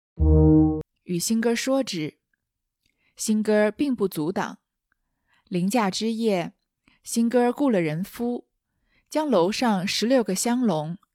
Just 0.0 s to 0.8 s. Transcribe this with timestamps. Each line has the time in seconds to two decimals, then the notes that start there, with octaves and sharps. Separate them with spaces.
0.19 D#2 D#3